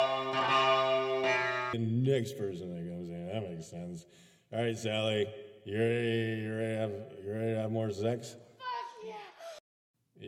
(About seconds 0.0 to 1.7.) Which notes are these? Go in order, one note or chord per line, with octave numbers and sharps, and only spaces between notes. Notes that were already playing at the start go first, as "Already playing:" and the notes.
Already playing: C3
C3
B2
C3
B2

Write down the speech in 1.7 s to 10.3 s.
The next person that comes in. That makes sense. All right, Sally. You ready? You ready to have, you ready to have more sex? Fuck yeah.